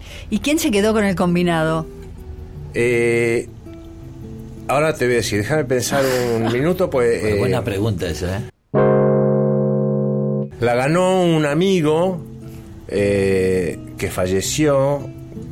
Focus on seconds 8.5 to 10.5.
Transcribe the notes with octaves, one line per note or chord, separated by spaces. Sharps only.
C#3 G#3 F#4 A#4 C5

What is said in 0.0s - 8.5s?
¿Y quién se quedó con el combinado? Eh, ahora te voy a decir, déjame pensar un minuto, pues eh, buena pregunta esa, ¿eh?